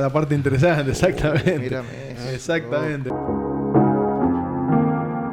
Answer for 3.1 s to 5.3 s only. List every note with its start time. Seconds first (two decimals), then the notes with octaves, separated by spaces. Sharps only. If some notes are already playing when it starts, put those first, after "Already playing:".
Already playing: C#2 C#3 G#3 D#4 F#4
3.28 C#2
3.74 C#3 G#3 D#4 F#4
4.22 F2
4.68 D#3 A#3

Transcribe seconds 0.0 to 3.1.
la parte interesante, exactamente. mírame eso. Exactamente.